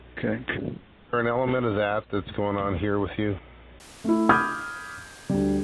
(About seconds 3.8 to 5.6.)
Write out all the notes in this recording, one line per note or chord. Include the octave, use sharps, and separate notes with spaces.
A3 E4
B5 D6 D#6 F6 G6 G#6
D2 G3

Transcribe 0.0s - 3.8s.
Okay. Is there an element of that that's going on here with you?